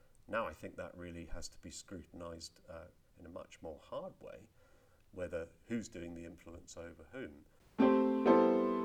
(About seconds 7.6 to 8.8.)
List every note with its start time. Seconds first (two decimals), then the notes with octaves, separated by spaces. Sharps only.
7.79 A3 C4 G4 C5
8.26 G3 B3 E4 A4 C5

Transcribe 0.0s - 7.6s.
Now I think that really has to be scrutinized uh, in a much more hard way, whether who's doing the influence over whom,